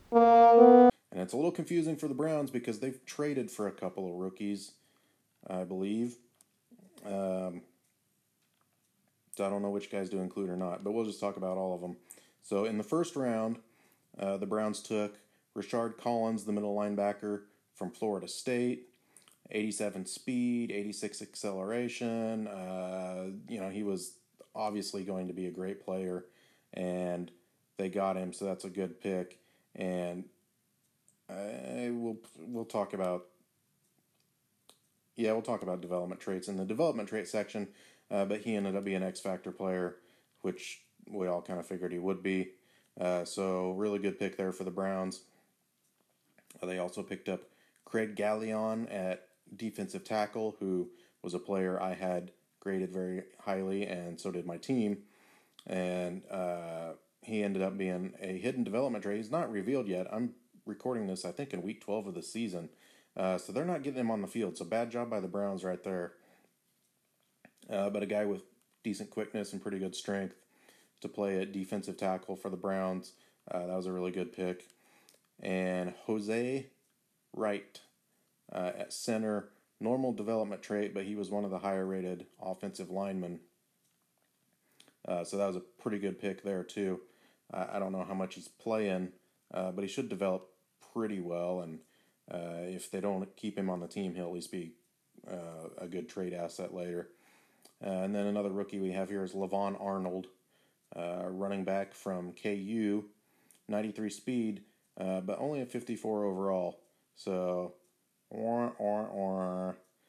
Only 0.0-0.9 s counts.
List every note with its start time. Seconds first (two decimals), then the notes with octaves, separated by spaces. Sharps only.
0.13 A#3
0.58 B3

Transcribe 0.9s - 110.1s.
And it's a little confusing for the Browns because they've traded for a couple of rookies, I believe. Um, so I don't know which guys to include or not, but we'll just talk about all of them. So in the first round, uh, the Browns took Rashard Collins, the middle linebacker from Florida State. 87 speed, 86 acceleration. Uh, you know, he was obviously going to be a great player, and they got him, so that's a good pick. And uh, we'll we'll talk about yeah, we'll talk about development traits in the development trait section. Uh, but he ended up being an X Factor player, which we all kind of figured he would be. Uh, so really good pick there for the Browns. They also picked up Craig Gallion at defensive tackle, who was a player I had graded very highly, and so did my team. And uh, he ended up being a hidden development trait. He's not revealed yet. I'm recording this, I think, in week 12 of the season. Uh, so they're not getting him on the field. So bad job by the Browns right there. Uh, but a guy with decent quickness and pretty good strength to play at defensive tackle for the Browns. Uh, that was a really good pick. And Jose Wright uh, at center, normal development trait, but he was one of the higher rated offensive linemen. Uh, so that was a pretty good pick there, too. I don't know how much he's playing, uh, but he should develop pretty well. And uh, if they don't keep him on the team, he'll at least be uh, a good trade asset later. Uh, and then another rookie we have here is Levon Arnold, running back from KU, 93 speed, but only a 54 overall. So, or or or.